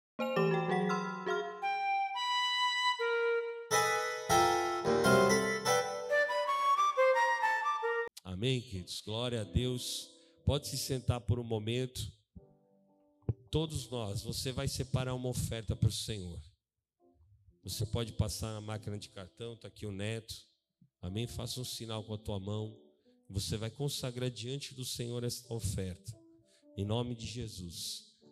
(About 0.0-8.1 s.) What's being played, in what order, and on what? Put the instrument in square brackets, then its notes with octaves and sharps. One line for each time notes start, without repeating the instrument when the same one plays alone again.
[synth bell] A#3 C5 G#5 F7
E3 A3 G4 D6 E7
F#4 G5
F#3 F#4 G#4 F#5 B6
B5 C6 E6 F6
F#4 G#4 F5 C6 F6
[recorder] G5
B5
A#4
[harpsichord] A4 B4 D#5 G#5 B5
F4 A4 E5 G5 G#5 A#5
D#2 A#2
C2 C3 F#3 C5 F5 C6
A4 B5
A4 B4 D5 F#5 G5
[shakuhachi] D5
B5
C#6
D6
C5
A#5
A5
D6
A#4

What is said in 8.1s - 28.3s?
Amém, queridos. Glória a Deus. Pode se sentar por um momento. Todos nós, você vai separar uma oferta para o Senhor. Você pode passar na máquina de cartão, está aqui o neto. Amém? Faça um sinal com a tua mão. Você vai consagrar diante do Senhor esta oferta. Em nome de Jesus,